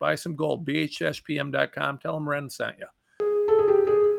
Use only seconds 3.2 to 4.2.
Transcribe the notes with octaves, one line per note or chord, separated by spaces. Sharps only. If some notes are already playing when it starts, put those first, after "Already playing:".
Already playing: G#4
A4
G#4
G4
G#4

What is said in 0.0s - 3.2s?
Buy some gold. BHSPM.com. Tell them Ren sent you.